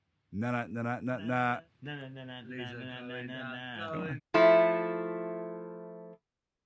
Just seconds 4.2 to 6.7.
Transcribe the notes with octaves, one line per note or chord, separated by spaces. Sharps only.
F3 A3 E4